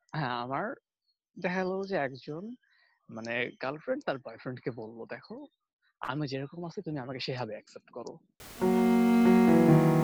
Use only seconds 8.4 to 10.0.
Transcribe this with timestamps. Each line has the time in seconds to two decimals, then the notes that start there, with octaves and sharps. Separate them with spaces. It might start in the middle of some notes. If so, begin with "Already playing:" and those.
8.61 F#3 A#3
9.25 F#3
9.48 E3
9.68 D#3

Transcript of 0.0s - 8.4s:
হ্যাঁ আমার দেখা গেলো যে একজন মানে গার্লফ্রেন্ড তার বয়ফ্রেন্ডকে বলব দেখো। আমি যেরকম আছি তুমি আমাকে সেভাবে অ্যাকসেপ্ট করো।